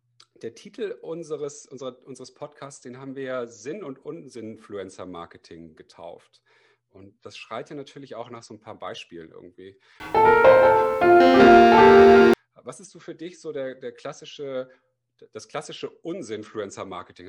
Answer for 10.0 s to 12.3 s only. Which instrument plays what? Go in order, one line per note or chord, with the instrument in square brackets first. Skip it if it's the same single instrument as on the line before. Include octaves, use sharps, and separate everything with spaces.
[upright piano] A4
A#4
C5
A4
F4
[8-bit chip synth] C4
[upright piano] G4
[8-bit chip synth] A#3 [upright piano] F4
[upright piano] A4
G4
F4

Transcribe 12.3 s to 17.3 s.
Was ist so für dich so der, der klassische das klassische Unsinfluencer-Marketing.